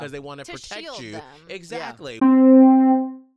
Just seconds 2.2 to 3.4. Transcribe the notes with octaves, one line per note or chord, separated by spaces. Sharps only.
C4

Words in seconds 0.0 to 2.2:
because they want to To protect shield you. them. Exactly.